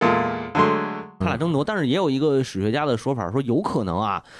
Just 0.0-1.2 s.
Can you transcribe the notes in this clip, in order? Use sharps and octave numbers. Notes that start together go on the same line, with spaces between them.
E2 A#2 G#3 F4 A4
D3 F#3 G#3 A3 C6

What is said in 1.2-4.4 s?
他俩争夺，但是也有一个史学家的说法说有可能啊，